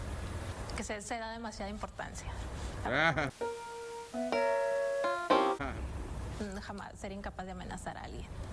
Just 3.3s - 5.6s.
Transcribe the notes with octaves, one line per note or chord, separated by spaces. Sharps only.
A#4
B3 E5
A#4 C#5 E5
F4
F3 C4 C#4 D#4 E4 G4 A#4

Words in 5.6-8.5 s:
Jamás sería incapaz de amenazar a alguien.